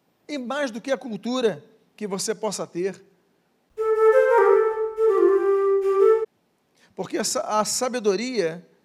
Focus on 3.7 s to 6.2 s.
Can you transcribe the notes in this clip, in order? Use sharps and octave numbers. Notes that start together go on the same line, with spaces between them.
A4
A4
C5
A#4
G4
A4
A4
G4
F4
G4
G4
A4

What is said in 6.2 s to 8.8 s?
Porque a sabedoria,